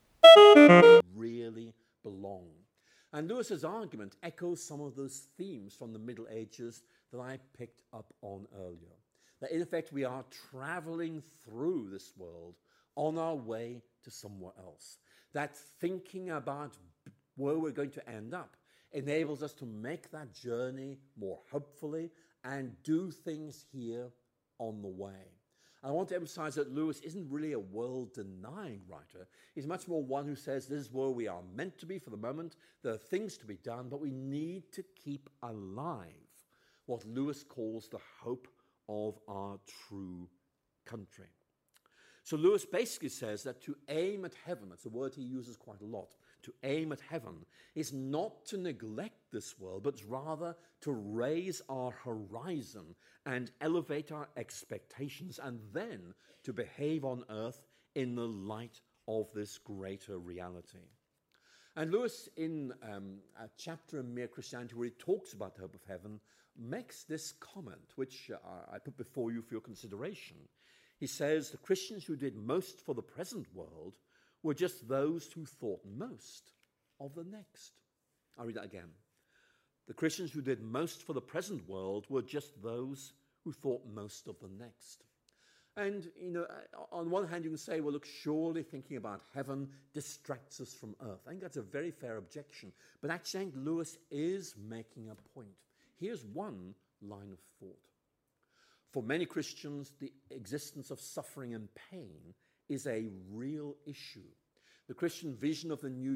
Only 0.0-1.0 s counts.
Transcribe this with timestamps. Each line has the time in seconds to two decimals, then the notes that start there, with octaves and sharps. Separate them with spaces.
0.24 E5
0.36 G#4
0.55 D4
0.68 F3
0.82 A#4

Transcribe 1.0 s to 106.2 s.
really belong. And Lewis's argument echoes some of those themes from the Middle Ages that I picked up on earlier. That in effect, we are traveling through this world on our way to somewhere else. That thinking about where we're going to end up enables us to make that journey more hopefully and do things here on the way. I want to emphasize that Lewis isn't really a world denying writer. He's much more one who says this is where we are meant to be for the moment. There are things to be done, but we need to keep alive what Lewis calls the hope of our true country. So Lewis basically says that to aim at heaven, that's a word he uses quite a lot, to aim at heaven is not to neglect this world, but rather to raise our horizon and elevate our expectations, and then to behave on earth in the light of this greater reality. And Lewis, in um, a chapter in Mere Christianity where he talks about the hope of heaven, makes this comment, which uh, I put before you for your consideration. He says the Christians who did most for the present world were just those who thought most of the next. I'll read that again. The Christians who did most for the present world were just those who thought most of the next. And, you know, uh, on one hand, you can say, well, look, surely thinking about heaven distracts us from earth. I think that's a very fair objection. But actually, I think Lewis is making a point. Here's one line of thought. For many Christians, the existence of suffering and pain is a real issue. The Christian vision of the New